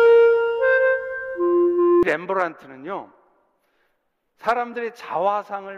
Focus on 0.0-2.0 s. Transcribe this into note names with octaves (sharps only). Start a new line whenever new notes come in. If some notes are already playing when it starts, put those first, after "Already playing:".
Already playing: A#4
C5
C5
F4
F4